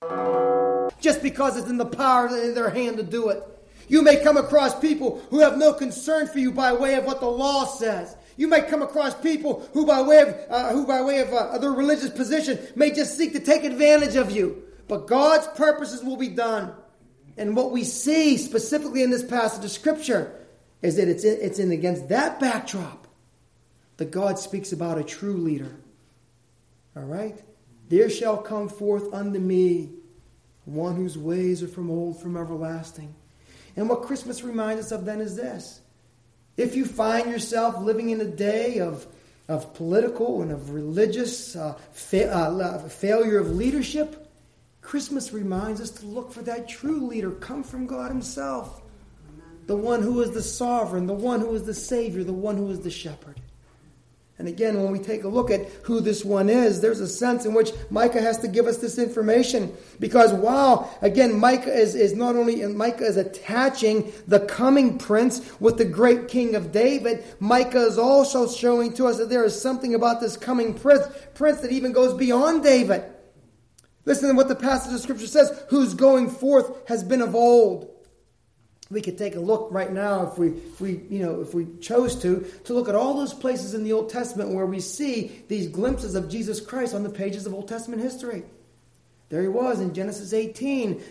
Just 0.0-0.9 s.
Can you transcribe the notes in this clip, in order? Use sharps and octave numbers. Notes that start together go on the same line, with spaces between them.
E3
F#2
D3
E3
F#2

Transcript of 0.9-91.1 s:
just because it's in the power in their hand to do it. You may come across people who have no concern for you by way of what the law says. You may come across people who, by way of uh, who, by way of uh, their religious position, may just seek to take advantage of you. But God's purposes will be done. And what we see specifically in this passage of Scripture is that it's in, it's in against that backdrop that God speaks about a true leader. All right? There shall come forth unto me one whose ways are from old, from everlasting. And what Christmas reminds us of then is this. If you find yourself living in a day of, of political and of religious uh, fa- uh, failure of leadership, Christmas reminds us to look for that true leader come from God Himself. The one who is the sovereign, the one who is the Savior, the one who is the shepherd. And again, when we take a look at who this one is, there's a sense in which Micah has to give us this information. Because while, again, Micah is, is not only, Micah is attaching the coming prince with the great king of David, Micah is also showing to us that there is something about this coming prince, prince that even goes beyond David. Listen to what the passage of Scripture says whose going forth has been of old. We could take a look right now if we, if we, you know, if we chose to, to look at all those places in the Old Testament where we see these glimpses of Jesus Christ on the pages of Old Testament history. There he was in Genesis 18,